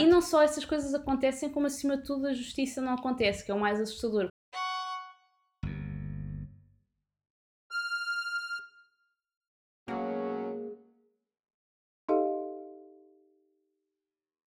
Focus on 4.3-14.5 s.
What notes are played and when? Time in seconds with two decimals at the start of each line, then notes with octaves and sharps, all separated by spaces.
4.53 F#5 C#6
5.63 G1 D#2
7.71 F6
9.88 B2 F#3 G#3 A#3 C#4 G#4
12.09 D#4 G4 A4 D#5 F5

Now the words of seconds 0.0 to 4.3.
e não só essas coisas acontecem, como acima de tudo a justiça não acontece, que é o mais assustador,